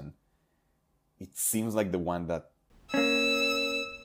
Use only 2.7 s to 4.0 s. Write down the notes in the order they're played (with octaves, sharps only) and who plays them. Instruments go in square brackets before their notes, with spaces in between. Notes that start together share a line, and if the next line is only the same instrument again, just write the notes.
[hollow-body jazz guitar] A#3 C#4 [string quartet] E6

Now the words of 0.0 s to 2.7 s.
And it seems like the one that